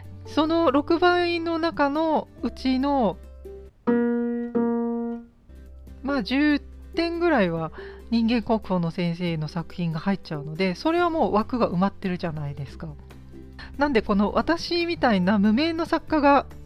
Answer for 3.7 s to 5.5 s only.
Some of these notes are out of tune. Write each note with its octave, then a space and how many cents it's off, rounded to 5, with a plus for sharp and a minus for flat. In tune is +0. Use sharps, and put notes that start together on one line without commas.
A#3 +35
A#3 +10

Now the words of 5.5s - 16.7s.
まあ10 点ぐらいは人間国宝の先生の作品が入っちゃうのでそれはもう枠が埋まってるじゃないですか。なんでこの私みたいな無名の作家が